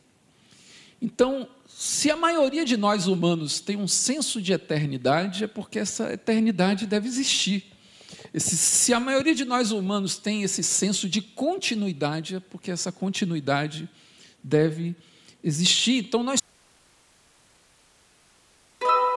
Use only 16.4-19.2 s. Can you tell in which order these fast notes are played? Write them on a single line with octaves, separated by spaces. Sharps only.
B4 D#5 E6